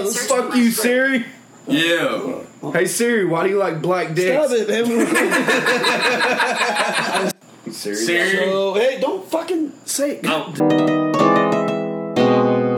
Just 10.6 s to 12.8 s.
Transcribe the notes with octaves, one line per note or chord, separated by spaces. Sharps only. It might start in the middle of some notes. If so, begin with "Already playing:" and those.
Already playing: D#3 G3 B3
D#5
E5
D#5
C#5
E3 G#3 C4 D5
D#5
E5
E5
B2 G#3 C4 D#5